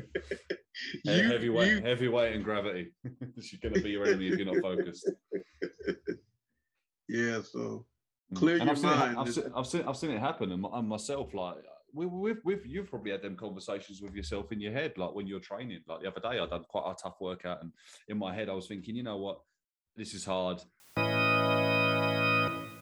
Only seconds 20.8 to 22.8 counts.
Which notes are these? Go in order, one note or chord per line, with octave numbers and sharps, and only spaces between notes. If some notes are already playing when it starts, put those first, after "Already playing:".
A2 E3 C#4 B4 D#5 D#6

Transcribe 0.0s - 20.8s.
you, heavyweight, you, heavyweight, and gravity. She's going to be your enemy if you're not focused. Yeah, so mm. clear and your I've mind. I've, seen, I've seen, I've seen it happen, and myself, like we, we've, we've, you've probably had them conversations with yourself in your head, like when you're training. Like the other day, I done quite a tough workout, and in my head, I was thinking, you know what, this is hard.